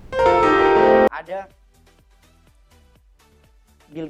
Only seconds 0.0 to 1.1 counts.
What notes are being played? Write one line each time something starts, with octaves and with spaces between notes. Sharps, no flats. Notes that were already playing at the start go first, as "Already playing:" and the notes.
C5
A#4
F4 A4
D#4 G4
G4 A#4
A3 C4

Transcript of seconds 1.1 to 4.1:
ada Bill